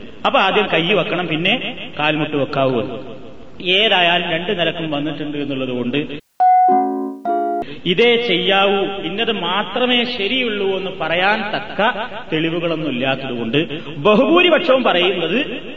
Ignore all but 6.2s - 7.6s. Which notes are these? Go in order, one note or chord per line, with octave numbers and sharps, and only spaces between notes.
F#5
A3 C#4 F#4
A3 D4 F4 G#4 F5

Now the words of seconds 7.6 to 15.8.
ഇതേ ചെയ്യാവൂ ഇന്നത് മാത്രമേ ശരിയുള്ളൂ എന്ന് പറയാൻ തക്ക തെളിവുകളൊന്നും ഇല്ലാത്തതുകൊണ്ട് ബഹുഭൂരിപക്ഷവും പറയുന്നത്